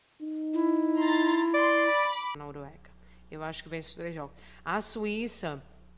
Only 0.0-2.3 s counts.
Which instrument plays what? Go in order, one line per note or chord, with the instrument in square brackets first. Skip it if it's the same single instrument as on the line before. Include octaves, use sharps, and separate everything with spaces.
[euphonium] D#4
[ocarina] E4
[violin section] A#5 C6 A6
[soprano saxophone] D5 [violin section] C6
[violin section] B5 D6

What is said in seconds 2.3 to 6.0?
Noruega. Eu acho que vence os três jogos. A Suíça